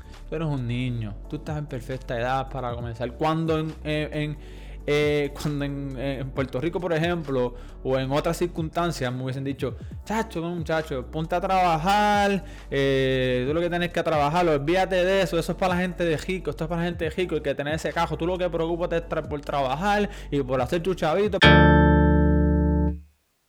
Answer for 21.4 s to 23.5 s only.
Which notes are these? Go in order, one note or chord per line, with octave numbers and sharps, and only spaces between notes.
D2 F3 D4 A4 G6 A6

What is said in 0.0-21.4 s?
Tú eres un niño, tú estás en perfecta edad para comenzar. Cuando en, en, eh, cuando en, Puerto Rico, por ejemplo, o en otras circunstancias, me hubiesen dicho, chacho, muchacho, ponte a trabajar, eh, tú lo que tienes que trabajar, olvídate de eso, eso es para la gente de Jico, esto es para la gente de Jico, y que tener ese cajo, tú lo que preocupas es por trabajar y por hacer tu chavito